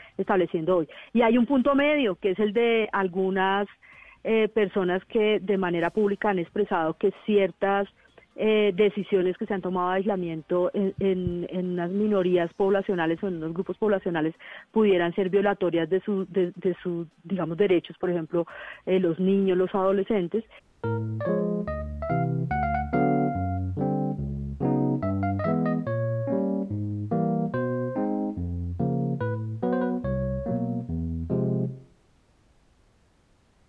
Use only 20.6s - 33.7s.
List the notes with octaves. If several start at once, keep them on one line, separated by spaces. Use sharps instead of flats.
A2 A#4
D5
F3 G#3 C#5
D2 D#5
E5
C3 E3 F5
D2 F#5
F5
F#5
D3 F#3 B3 F5
F#2
D3 G3 C4
C#2
C#3 F#3 B3 D#4
G2 E5
F5
D#5
E3 G#3 B3 E5
D#5
A#2 C#5
G3 A#3 C#4
G#2
E3 G3 A#3
B2 C5
G#3 C4 D#4
F2
C#3 F3 A#3
A2 B4
F#3 B3 B4
C5
B4
C2 C#5
B2 F#3 A#3
E2
C3 F3 G#3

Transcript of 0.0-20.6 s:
estableciendo hoy. Y hay un punto medio, que es el de algunas eh, personas que de manera pública han expresado que ciertas eh, decisiones que se han tomado de aislamiento en, en, unas minorías poblacionales o en unos grupos poblacionales pudieran ser violatorias de sus, de, su, digamos, derechos, por ejemplo, eh, los niños, los adolescentes,